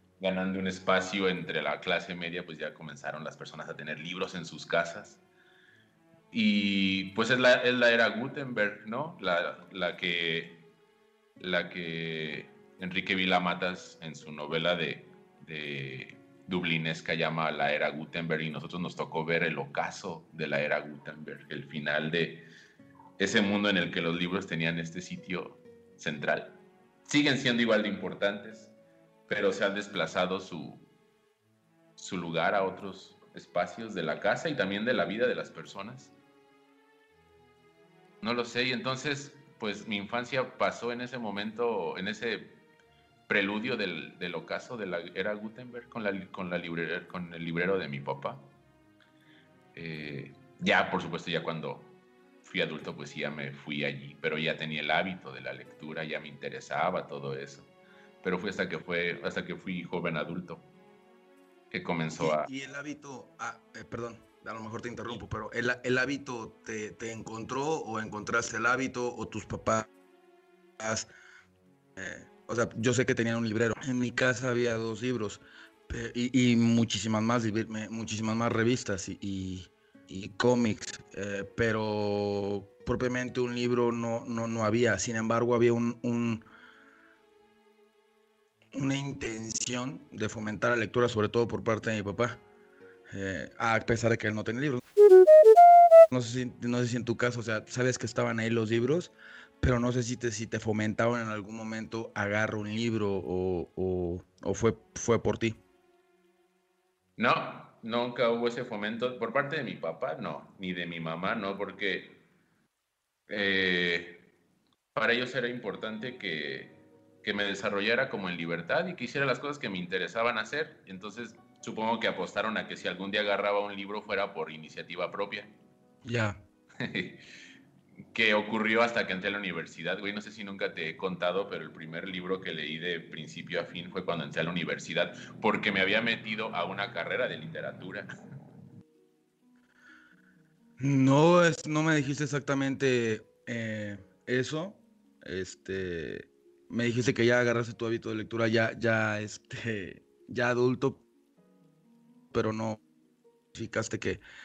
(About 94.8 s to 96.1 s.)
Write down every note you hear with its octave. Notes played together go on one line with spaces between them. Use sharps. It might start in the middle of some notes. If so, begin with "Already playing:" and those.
G#4
F#4
D#5
A4
F5
E5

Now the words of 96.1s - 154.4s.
No sé, si, no sé si en tu caso, o sea, sabes que estaban ahí los libros, pero no sé si te, si te fomentaban en algún momento agarra un libro o, o, o fue, fue por ti. No, nunca hubo ese fomento por parte de mi papá, no, ni de mi mamá, no, porque eh, para ellos era importante que, que, me desarrollara como en libertad y que hiciera las cosas que me interesaban hacer. Entonces, supongo que apostaron a que si algún día agarraba un libro fuera por iniciativa propia. Ya. que ocurrió hasta que entré a la universidad, güey. No sé si nunca te he contado, pero el primer libro que leí de principio a fin fue cuando entré a la universidad, porque me había metido a una carrera de literatura. No, es, no me dijiste exactamente eh, eso. Este, me dijiste que ya agarraste tu hábito de lectura ya, ya, este, ya adulto, pero no Ficaste que,